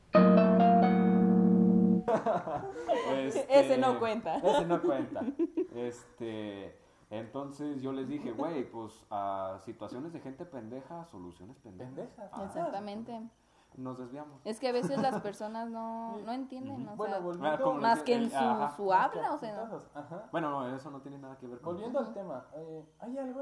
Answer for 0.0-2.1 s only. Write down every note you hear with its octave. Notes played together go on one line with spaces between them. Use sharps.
A2 F#3 A#3 D#5
E5
F5
F#5